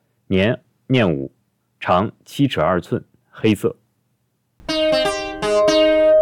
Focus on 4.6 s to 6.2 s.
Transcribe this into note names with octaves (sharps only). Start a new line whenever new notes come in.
D#4
C4
G4
G#3
D#4